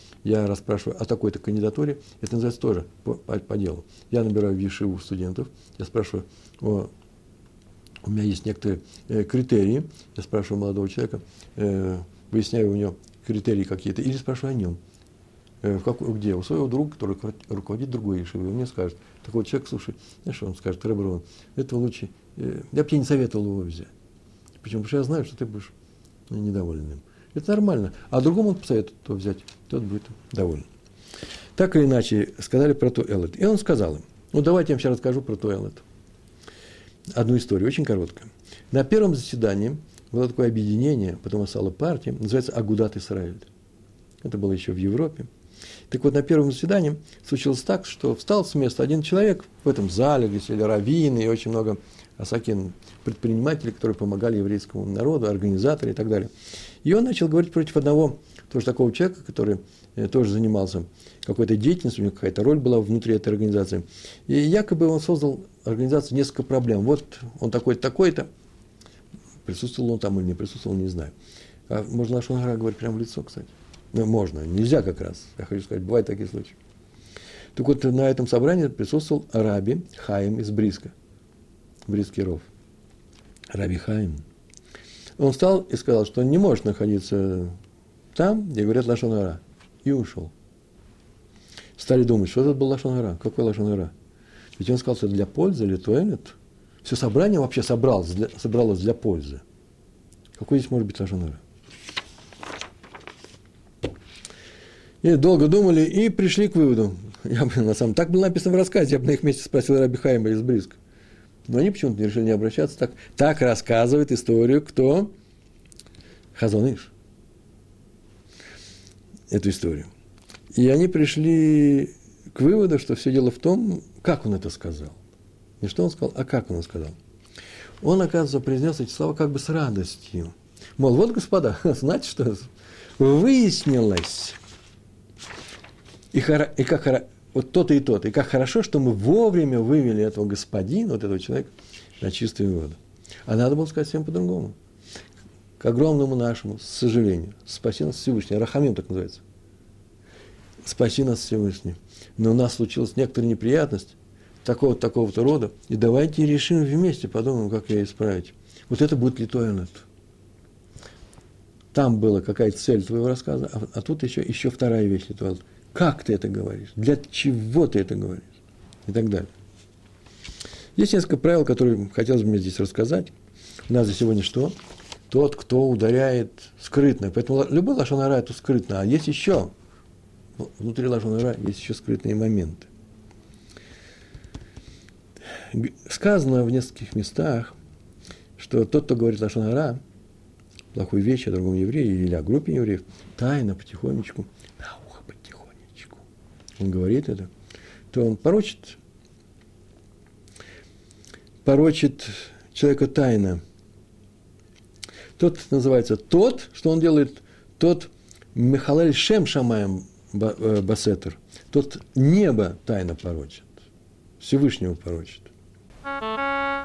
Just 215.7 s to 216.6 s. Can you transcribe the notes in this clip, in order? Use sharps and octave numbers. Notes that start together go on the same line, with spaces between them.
C#4
A3
C#4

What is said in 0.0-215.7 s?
Я расспрашиваю о такой-то кандидатуре. Это называется тоже по, по, по делу. Я набираю в Ешиву студентов. Я спрашиваю, о, у меня есть некоторые э, критерии. Я спрашиваю молодого человека, э, выясняю у него критерии какие-то, или спрашиваю о нем. Э, в какой, где? У своего друга, который руководит другой Ешивой. Он мне скажет, такой человек, слушай, знаешь, он скажет, Реброн, этого лучше, э, я бы тебе не советовал его взять. Почему? Потому что я знаю, что ты будешь недоволен им. Это нормально. А другому он посоветует то взять, тот будет доволен. Так или иначе, сказали про Туэлет. И он сказал им, ну давайте я вам сейчас расскажу про Туэлет. Одну историю, очень короткую. На первом заседании было такое объединение, потом стало партия, называется Агудат Исраиль. Это было еще в Европе. Так вот, на первом заседании случилось так, что встал с места один человек в этом зале, где сидели раввины и очень много Асакин, предприниматели, которые помогали еврейскому народу, организаторы и так далее. И он начал говорить против одного, тоже такого человека, который э, тоже занимался какой-то деятельностью, у него какая-то роль была внутри этой организации. И якобы он создал организацию несколько проблем. Вот он такой-то, такой-то. Присутствовал он там или не присутствовал, не знаю. А можно Лашон говорить прямо в лицо, кстати. Ну, можно, нельзя как раз. Я хочу сказать, бывают такие случаи. Так вот, на этом собрании присутствовал Раби Хаим из Бриска– Бритский ров, Раби Хаим, он встал и сказал, что он не может находиться там, где говорят Лашонара, и ушел. Стали думать, что это был Лашонара, какой Лашонара? Ведь он сказал, что для пользы или туэлет. Все собрание вообще собралось для, собралось для пользы. Какой здесь может быть Лашонара? И долго думали и пришли к выводу. Я бы, на самом так было написано в рассказе, я бы на их месте спросил Раби Хайма из Бриска. Но они почему-то не решили не обращаться. Так, так рассказывает историю кто? Хазоныш. эту историю. И они пришли к выводу, что все дело в том, как он это сказал. Не что он сказал, а как он это сказал. Он, оказывается, произнес эти слова как бы с радостью. Мол, вот, господа, знаете, что выяснилось, и, хоро, и как хоро, вот то-то и то-то, и как хорошо, что мы вовремя вывели этого господина, вот этого человека, на чистую воду. А надо было сказать всем по-другому. К огромному нашему сожалению. Спаси нас Всевышний. Рахамим так называется. Спаси нас Всевышний. Но у нас случилась некоторая неприятность такого-то, такого-то рода. И давайте решим вместе, подумаем, как ее исправить. Вот это будет литоинет. Там была какая-то цель твоего рассказа, а, а тут еще, еще вторая вещь литоинет. Как ты это говоришь? Для чего ты это говоришь? И так далее. Есть несколько правил, которые хотелось бы мне здесь рассказать. У нас за сегодня что? Тот, кто ударяет скрытно. Поэтому любой лошонара– это скрытно. А есть еще, внутри лошонара есть еще скрытные моменты. Сказано в нескольких местах, что тот, кто говорит лошонара, плохую вещь о другом еврее или о группе евреев, тайно, потихонечку, он говорит это, то он порочит порочит человека тайно. Тот называется тот, что он делает, тот Михалель Шем Шамаем э, Басетер, тот небо тайно порочит, Всевышнего порочит.